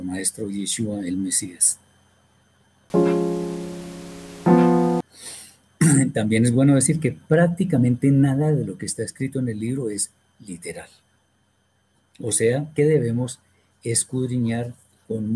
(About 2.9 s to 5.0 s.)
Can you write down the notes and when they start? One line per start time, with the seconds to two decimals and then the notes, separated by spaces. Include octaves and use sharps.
2.94 F3 G#3 C#4 F4
4.46 F3 B3 F4